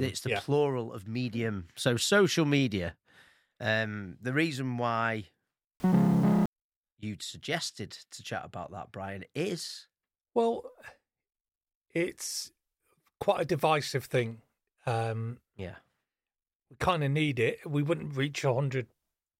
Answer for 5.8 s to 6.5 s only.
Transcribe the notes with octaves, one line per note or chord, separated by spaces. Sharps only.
F#3
C#3 F3 G#3
C#3
F3 G#3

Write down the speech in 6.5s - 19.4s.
you'd suggested to chat about that, Brian, is Well, it's quite a divisive thing. Um, yeah, we kind of need it. We wouldn't reach 100